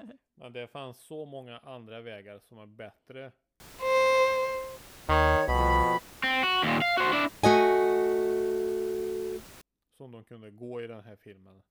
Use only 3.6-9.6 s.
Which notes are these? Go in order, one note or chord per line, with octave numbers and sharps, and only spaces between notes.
C5
D#2 D#3 C#5
C2 F2 B2 B5
C4
F#4
D#2 A#2
F5
F#4 C5
D4 E4
A3 F#4 D#5 G#5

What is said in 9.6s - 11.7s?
Som de kunde gå i den här filmen.